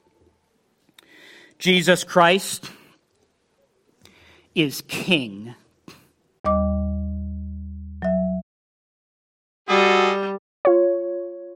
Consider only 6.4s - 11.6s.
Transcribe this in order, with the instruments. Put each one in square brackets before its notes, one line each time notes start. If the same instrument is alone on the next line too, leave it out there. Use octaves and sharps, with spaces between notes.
[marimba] D#2 G3 D#5 D6
F#3 E5
[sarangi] G3 [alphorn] F#4 [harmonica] G#4 A4 D#5
[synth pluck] F4 C#5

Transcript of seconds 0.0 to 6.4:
Jesus Christ is King.